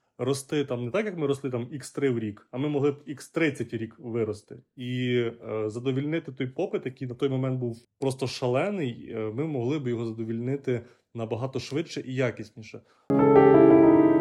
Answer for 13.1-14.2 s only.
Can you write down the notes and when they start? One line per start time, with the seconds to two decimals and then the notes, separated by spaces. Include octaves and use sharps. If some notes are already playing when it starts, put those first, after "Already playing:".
Already playing: C#3 E3 G#3 C#4 G#4
13.19 A4
13.36 G4
13.54 E4
13.70 E4
13.83 D#4